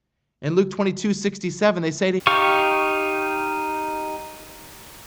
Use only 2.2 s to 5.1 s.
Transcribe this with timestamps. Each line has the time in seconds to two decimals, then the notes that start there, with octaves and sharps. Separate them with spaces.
2.27 D#4 G4 F5 C#6